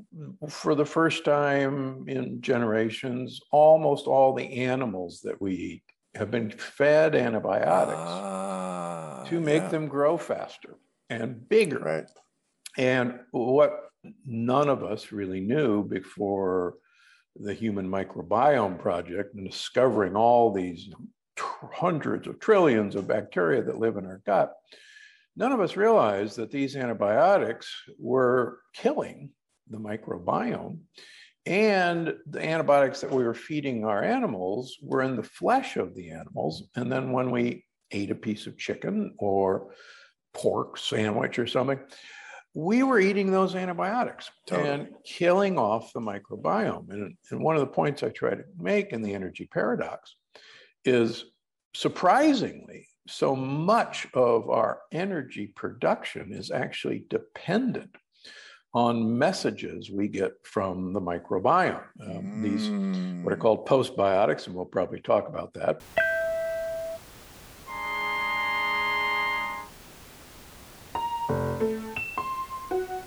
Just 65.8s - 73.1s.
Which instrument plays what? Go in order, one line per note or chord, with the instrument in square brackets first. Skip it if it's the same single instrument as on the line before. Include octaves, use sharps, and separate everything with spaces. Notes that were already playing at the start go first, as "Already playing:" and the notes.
[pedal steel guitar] E5 G6
[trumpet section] G#3 D4 G#4 A#5 C6
[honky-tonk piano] A#5
F1
A3
E7
C6
F#4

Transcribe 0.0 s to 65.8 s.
for the first time in generations, almost all the animals that we eat have been fed antibiotics ah, to make yeah. them grow faster and bigger. Right. And what none of us really knew before the Human Microbiome Project and discovering all these hundreds of trillions of bacteria that live in our gut, none of us realized that these antibiotics were killing the microbiome. And the antibiotics that we were feeding our animals were in the flesh of the animals. And then when we ate a piece of chicken or pork sandwich or something, we were eating those antibiotics totally. and killing off the microbiome. And, and one of the points I try to make in the energy paradox is surprisingly, so much of our energy production is actually dependent on messages we get from the microbiome. Um, mm. These, what are mm. called postbiotics, and we'll probably talk about that.